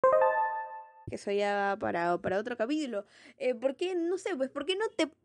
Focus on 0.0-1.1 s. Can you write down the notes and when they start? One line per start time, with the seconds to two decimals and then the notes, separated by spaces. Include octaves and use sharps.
0.04 C5
0.13 D#5
0.22 A5